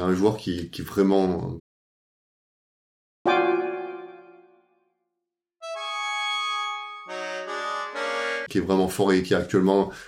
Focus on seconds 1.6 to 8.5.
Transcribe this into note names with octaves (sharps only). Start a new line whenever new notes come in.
F4 F#4 D5 G5 G#5 D6
E5
G#4 G#5 C#6
F#3 D#4
G#3 D4
A#3 C#4 D4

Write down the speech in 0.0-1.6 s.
un joueur qui, qui est vraiment,